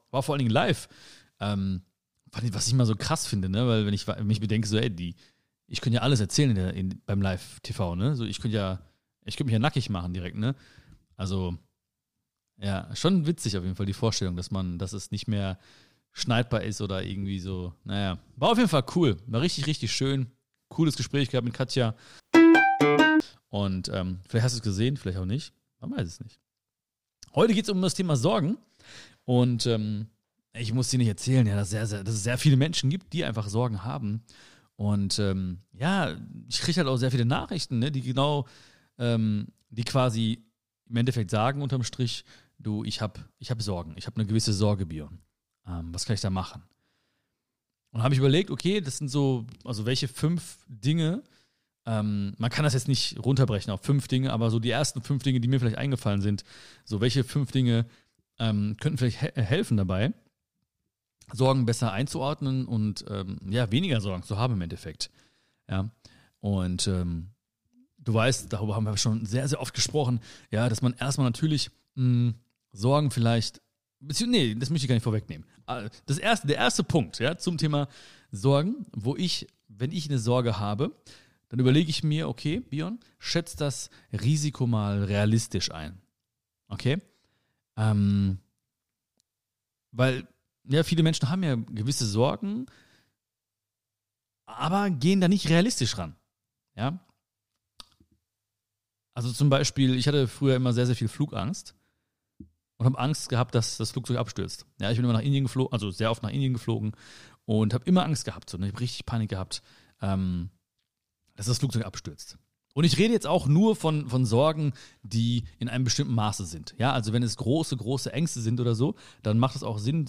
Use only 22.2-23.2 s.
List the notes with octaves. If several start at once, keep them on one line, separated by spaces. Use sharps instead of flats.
E4
G5
D3
D#4